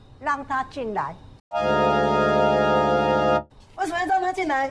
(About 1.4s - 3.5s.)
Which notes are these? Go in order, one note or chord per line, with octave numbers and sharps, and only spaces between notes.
D2 G#2 D#5 F5 G#5 A#5